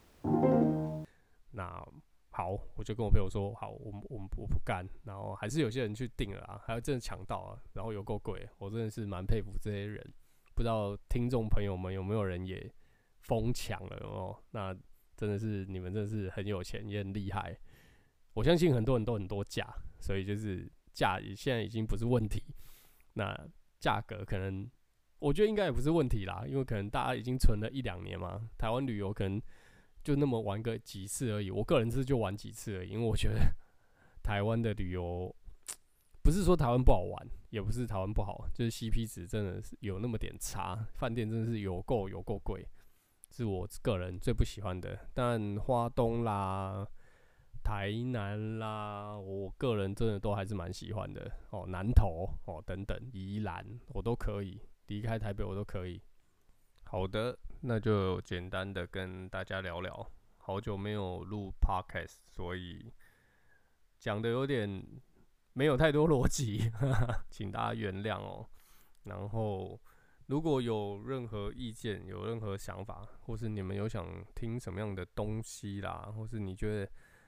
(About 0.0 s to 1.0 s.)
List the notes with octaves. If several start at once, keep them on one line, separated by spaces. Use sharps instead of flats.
D#2 D#3
F4
C4 C5
A#3 A#4
D#4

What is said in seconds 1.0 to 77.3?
那好，我就跟我朋友说，好，我们我们我不干，然后还是有些人去订了啊，还有真的抢到啊，然后有够贵，我真的是蛮佩服这些人。不知道听众朋友们有没有人也疯抢了哦？那真的是你们真的是很有钱，也很厉害。我相信很多人都很多假，所以就是假现在已经不是问题。那价格可能，我觉得应该也不是问题啦，因为可能大家已经存了一两年嘛，台湾旅游可能就那么玩个几次而已。我个人是就玩几次而已，因为我觉得台湾的旅游 不是说台湾不好玩，也不是台湾不好，就是 CP 值真的是有那么点差，饭店真的是有够有够贵，是我个人最不喜欢的。但花东啦。台南啦，我个人真的都还是蛮喜欢的哦。南投哦，等等，宜兰我都可以，离开台北我都可以。好的，那就简单的跟大家聊聊。好久没有录 podcast，所以 讲的有点没有太多逻辑，请大家原谅哦。然后如果有任何意见、有任何想法，或是你们有想听什么样的东西啦，或是你觉得。